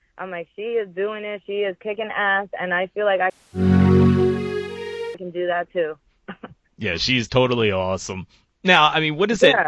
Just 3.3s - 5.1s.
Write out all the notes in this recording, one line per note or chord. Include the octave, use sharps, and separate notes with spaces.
F#2 C#3 F#3 A#3 F#4
G#4
A#4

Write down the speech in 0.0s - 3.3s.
I'm like, she is doing it, she is kicking ass, and I feel like I